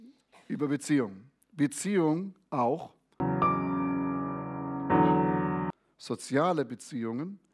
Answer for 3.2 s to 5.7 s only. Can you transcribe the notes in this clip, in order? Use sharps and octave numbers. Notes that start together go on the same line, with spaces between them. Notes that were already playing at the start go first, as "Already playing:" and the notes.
Already playing: E2 C#3 F#3
D6
E2 D3 F#3